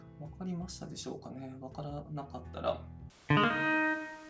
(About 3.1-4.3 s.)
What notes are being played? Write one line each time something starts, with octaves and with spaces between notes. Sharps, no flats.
D3
G#3
A#3
D#4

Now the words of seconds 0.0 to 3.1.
分かりましたでしょうかね？分からなかったら